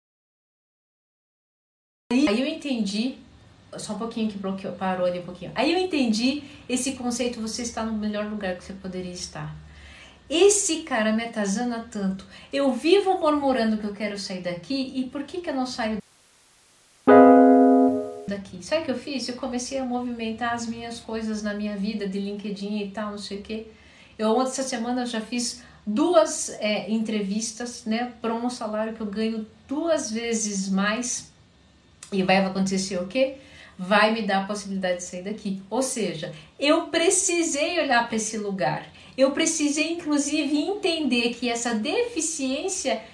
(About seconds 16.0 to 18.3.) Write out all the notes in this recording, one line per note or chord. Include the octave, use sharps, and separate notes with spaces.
C4 G#4 B4 D#5 F5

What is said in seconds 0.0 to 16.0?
aí eu entendi só um pouquinho que bloqueou, parou ali um pouquinho. Aí eu entendi esse conceito, você está no melhor lugar que você poderia estar. Esse cara me atazana tanto. Eu vivo murmurando que eu quero sair daqui e por que, que eu não saio